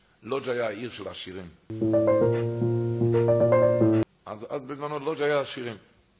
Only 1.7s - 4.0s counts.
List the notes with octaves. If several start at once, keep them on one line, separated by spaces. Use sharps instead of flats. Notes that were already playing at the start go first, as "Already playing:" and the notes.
Already playing: A2
A2
D5
C5
A#2 A#4
A#2
A#2
A#4
D5
A#2 D5
C5
D5
A2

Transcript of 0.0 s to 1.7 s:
לודג' היה העיר של העשירים.